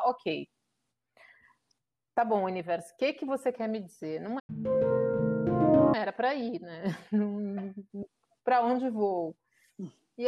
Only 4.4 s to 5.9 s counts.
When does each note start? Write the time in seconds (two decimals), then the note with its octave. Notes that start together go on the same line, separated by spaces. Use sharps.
4.49 D#3 A3
4.65 C5
4.82 C3 A#4
5.14 D#3 A3
5.47 C3 F4
5.60 D#4
5.74 C#4